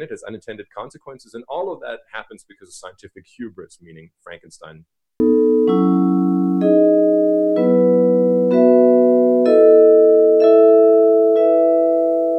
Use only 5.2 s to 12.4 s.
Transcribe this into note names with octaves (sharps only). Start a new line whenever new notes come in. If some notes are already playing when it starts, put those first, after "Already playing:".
Already playing: B3 D#4 A4
F#3 C#4 E4
D#4 G#4 D#5
F#3 B3 E4 B4
B3 F#4 B4 E5
E4 A4 D#5
E4 A4 E5
E4 B4 E5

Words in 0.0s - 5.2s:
It has unintended consequences, and all of that happens because of scientific hubris, meaning Frankenstein